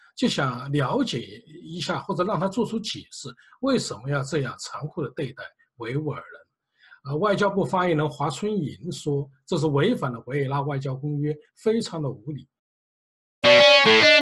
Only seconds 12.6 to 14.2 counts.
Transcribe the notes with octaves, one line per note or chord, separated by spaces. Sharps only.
B2 D5
C#4
A2 A4
D4 D#5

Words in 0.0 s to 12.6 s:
就想了解一下或者让他做出解释，为什么要这样残酷的对待维吾尔人？啊，外交部发言人华春莹说，这是违反了维也纳外交公约，非常的无理。